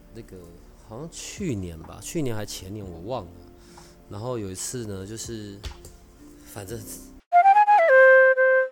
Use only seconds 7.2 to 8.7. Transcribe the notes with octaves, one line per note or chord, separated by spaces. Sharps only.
F5
G5
G#5
G#5
E5
C5
C5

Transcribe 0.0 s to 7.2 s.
那个。好像去年吧，去年还前年我忘了。然后有一次呢，就是反正，